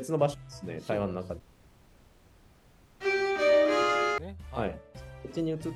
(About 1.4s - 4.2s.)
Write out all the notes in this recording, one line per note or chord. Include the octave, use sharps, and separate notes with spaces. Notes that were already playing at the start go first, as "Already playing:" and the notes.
G4
D#4 D5
F4 G#4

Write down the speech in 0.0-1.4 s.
別の場所ですね、台湾の中で。